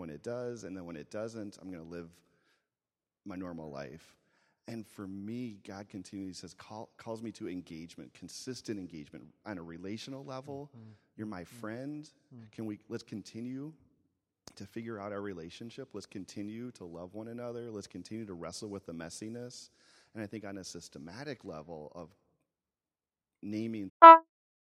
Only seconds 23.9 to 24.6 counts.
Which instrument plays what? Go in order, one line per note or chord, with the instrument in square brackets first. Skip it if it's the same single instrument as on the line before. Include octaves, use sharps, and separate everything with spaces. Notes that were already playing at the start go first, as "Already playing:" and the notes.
[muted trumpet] E4